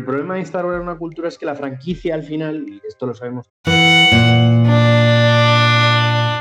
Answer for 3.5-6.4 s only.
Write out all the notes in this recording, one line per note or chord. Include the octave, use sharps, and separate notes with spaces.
E3 F#5
A#2
D4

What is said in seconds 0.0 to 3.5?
problema de instaurar una cultura es que la franquicia al final, y esto lo sabemos